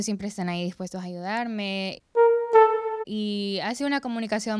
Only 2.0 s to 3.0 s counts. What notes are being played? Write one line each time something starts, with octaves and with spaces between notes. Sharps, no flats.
A#4
A4